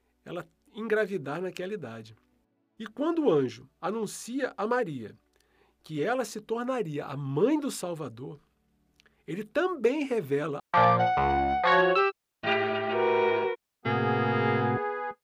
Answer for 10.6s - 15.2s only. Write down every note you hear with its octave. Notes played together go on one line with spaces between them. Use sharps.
A#2 F3 D6
F#5
C#2
F3 F#4 C#5
G4 E6
G#2 G4
F#4 A#4 B4
A2 C3 A#3 B3 F#4 G#4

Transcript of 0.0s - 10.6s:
ela engravidar naquela idade. E quando o anjo anuncia a Maria que ela se tornaria a mãe do Salvador, ele também revela